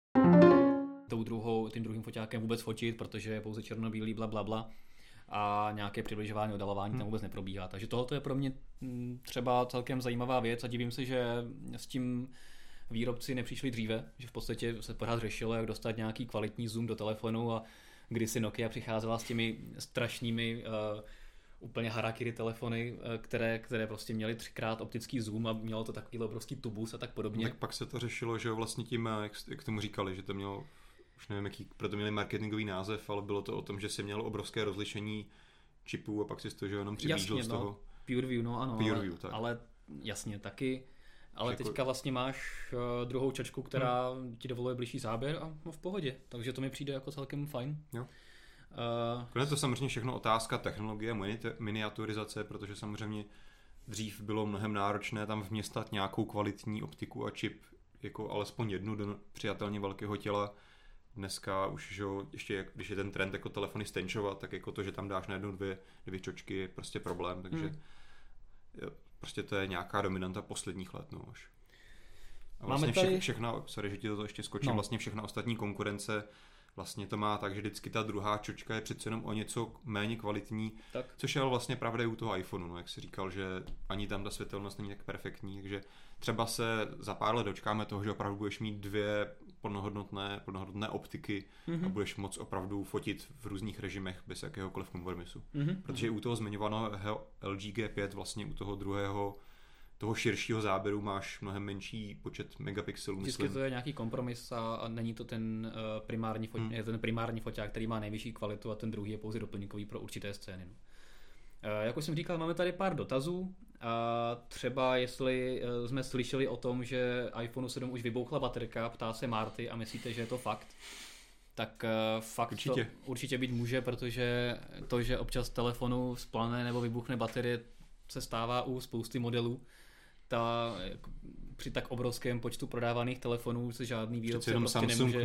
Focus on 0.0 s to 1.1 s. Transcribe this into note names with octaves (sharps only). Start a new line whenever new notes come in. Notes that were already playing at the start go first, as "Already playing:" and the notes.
C4
F3
D4
F4
C#4